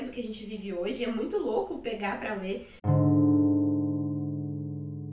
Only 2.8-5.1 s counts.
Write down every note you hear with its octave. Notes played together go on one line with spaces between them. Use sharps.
G#2 D3